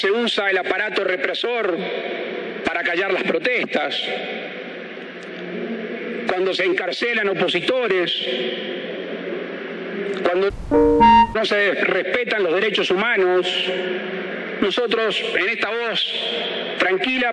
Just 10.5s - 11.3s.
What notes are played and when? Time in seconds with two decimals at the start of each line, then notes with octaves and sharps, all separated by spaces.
10.71 D4 A#4
11.00 A3 A#5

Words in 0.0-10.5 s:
se usa el aparato represor para callar las protestas, cuando se encarcelan opositores, cuando